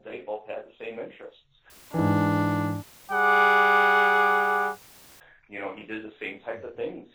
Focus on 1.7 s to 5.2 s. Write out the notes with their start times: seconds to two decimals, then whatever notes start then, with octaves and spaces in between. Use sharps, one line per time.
1.94 G#2 E3 D4
3.11 G3 G#4 F#5 D6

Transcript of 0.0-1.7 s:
They both had the same interests.